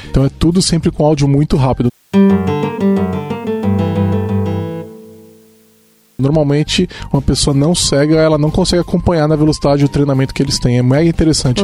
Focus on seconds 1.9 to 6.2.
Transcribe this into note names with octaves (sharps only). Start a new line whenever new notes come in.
G3
F#2
D3
A#3
G3
F#2
D3
A#3
A3
G2
E3
G2
A3
G2
E3